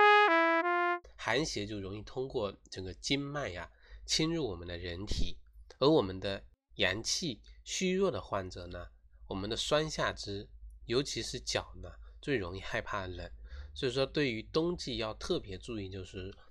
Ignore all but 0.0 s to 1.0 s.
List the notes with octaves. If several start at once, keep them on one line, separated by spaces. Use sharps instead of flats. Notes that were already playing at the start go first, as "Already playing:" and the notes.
Already playing: G#4
E4
F4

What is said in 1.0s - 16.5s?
寒邪就容易通过这个经脉呀侵入我们的人体，而我们的阳气虚弱的患者呢，我们的双下肢，尤其是脚呢，最容易害怕冷，所以说对于冬季要特别注意，就是